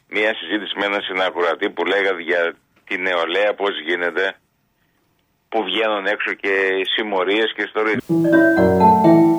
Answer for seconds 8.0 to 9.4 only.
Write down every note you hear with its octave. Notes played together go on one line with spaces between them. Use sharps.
E3
D5
E4 C#5 E5
F#2 D5 F#5
A3 F#5 A5
E3 E5 G5